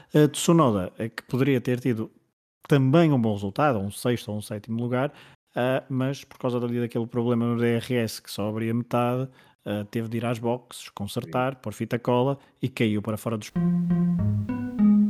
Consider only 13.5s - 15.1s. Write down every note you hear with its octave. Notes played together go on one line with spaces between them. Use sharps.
F3
F3
G#2
B3
G#3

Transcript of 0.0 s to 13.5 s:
A Tsunoda, é que poderia ter tido também um bom resultado, um sexto ou um sétimo lugar, uh, mas por causa dali daquele problema no DRS que só abria metade, uh, teve de ir às boxes, consertar, pôr fita cola e caiu para fora dos